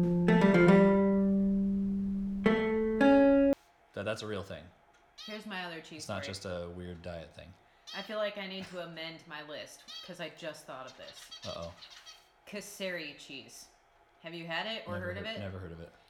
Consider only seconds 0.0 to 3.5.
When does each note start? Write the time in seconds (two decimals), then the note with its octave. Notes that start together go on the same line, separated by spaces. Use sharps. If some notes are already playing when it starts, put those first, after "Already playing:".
Already playing: F3
0.28 A3
0.41 G3
0.54 F3
0.68 G3
2.46 A3
3.01 C#4